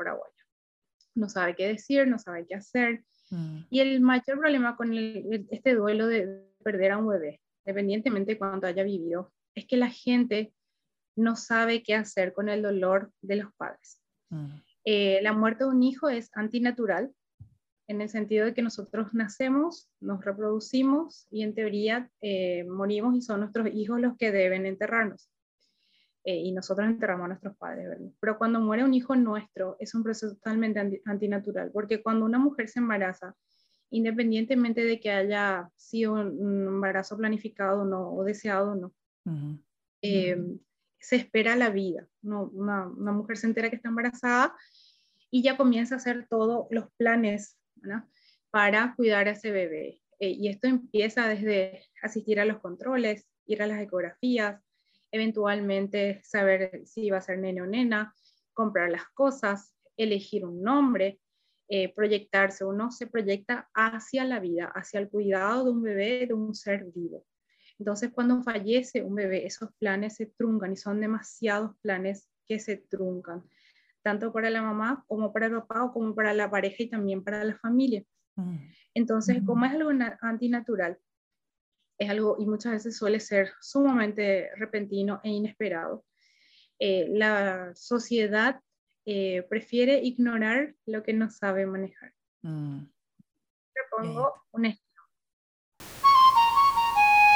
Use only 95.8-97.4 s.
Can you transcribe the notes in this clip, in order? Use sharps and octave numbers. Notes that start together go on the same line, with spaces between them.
C#6
C6
A#5
C#6
A#5
G#5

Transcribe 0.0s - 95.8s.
paraguaya. No sabe qué decir, no sabe qué hacer. Mm. Y el mayor problema con este duelo de perder a un bebé, independientemente de cuánto haya vivido, es que la gente no sabe qué hacer con el dolor de los padres. Mm. Eh, la muerte de un hijo es antinatural, en el sentido de que nosotros nacemos, nos reproducimos y en teoría eh, morimos y son nuestros hijos los que deben enterrarnos. Eh, y nosotros enterramos a nuestros padres, ¿verdad? Pero cuando muere un hijo nuestro es un proceso totalmente antinatural, porque cuando una mujer se embaraza, independientemente de que haya sido un embarazo planificado o no, o deseado o no, eh, se espera la vida. ¿no? Una, una mujer se entera que está embarazada y ya comienza a hacer todos los planes para cuidar a ese bebé. Eh, y esto empieza desde asistir a los controles, ir a las ecografías, eventualmente saber si va a ser nene o nena, comprar las cosas, elegir un nombre, eh, proyectarse. Uno se proyecta hacia la vida, hacia el cuidado de un bebé, de un ser vivo. Entonces, cuando fallece un bebé, esos planes se truncan y son demasiados planes que se truncan tanto para la mamá como para el papá o como para la pareja y también para la familia. Mm. Entonces, como es algo antinatural, es algo y muchas veces suele ser sumamente repentino e inesperado, eh, la sociedad eh, prefiere ignorar lo que no sabe manejar. Mm. pongo un ejemplo.